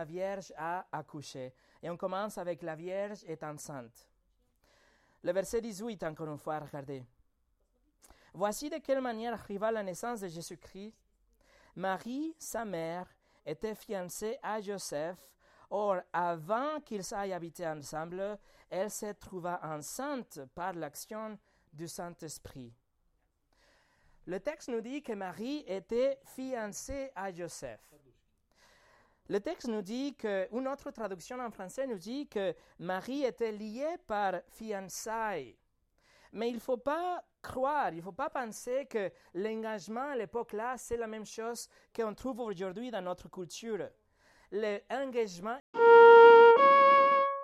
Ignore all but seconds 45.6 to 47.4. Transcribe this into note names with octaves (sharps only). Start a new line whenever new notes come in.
A#4
C#5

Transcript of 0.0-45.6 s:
Vierge a accouché. Et on commence avec la Vierge est enceinte. Le verset 18, encore une fois, regardez. Voici de quelle manière arriva la naissance de Jésus-Christ. Marie, sa mère, était fiancée à Joseph. Or, avant qu'ils aillent habiter ensemble, elle se trouva enceinte par l'action du Saint-Esprit. Le texte nous dit que Marie était fiancée à Joseph. Le texte nous dit que, une autre traduction en français nous dit que Marie était liée par fiançailles. Mais il ne faut pas croire, il ne faut pas penser que l'engagement à l'époque-là, c'est la même chose qu'on trouve aujourd'hui dans notre culture. L'engagement